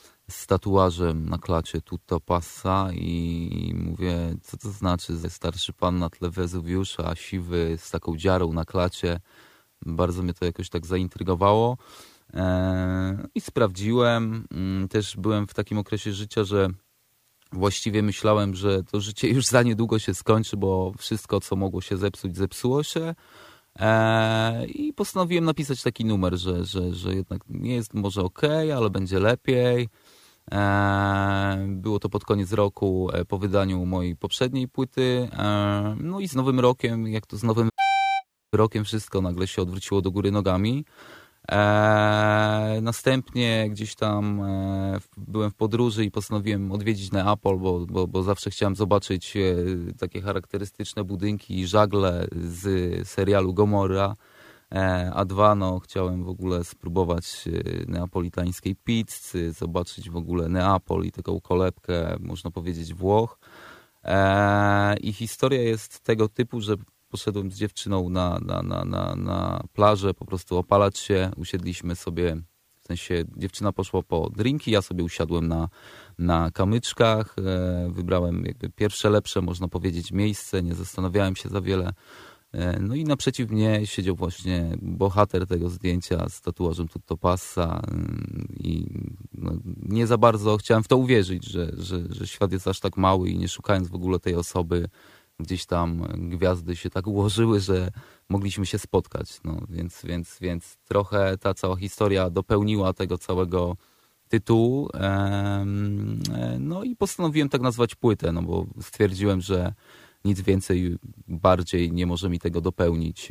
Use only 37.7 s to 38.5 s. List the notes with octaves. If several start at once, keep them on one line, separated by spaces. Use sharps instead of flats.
G5